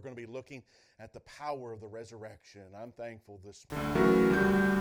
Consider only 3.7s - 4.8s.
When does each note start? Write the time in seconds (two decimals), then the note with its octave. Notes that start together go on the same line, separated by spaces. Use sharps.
3.72 D2 D3
3.95 C#3 E3 F#3 A3 F#4 A#4
4.30 D2 G3 F#4 G6